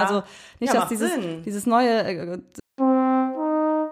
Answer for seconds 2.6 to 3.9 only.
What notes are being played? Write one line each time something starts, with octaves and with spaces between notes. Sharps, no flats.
C4
D#4